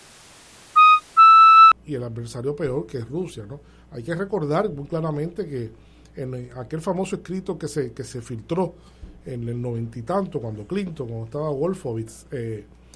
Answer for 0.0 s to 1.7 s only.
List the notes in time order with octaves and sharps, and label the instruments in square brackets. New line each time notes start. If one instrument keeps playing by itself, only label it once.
[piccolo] D#6
E6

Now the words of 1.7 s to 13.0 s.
y el adversario peor que es Rusia. ¿no? Hay que recordar muy claramente que en aquel famoso escrito que se, que se filtró en el noventa y tanto, cuando Clinton, cuando estaba Wolfowitz, eh,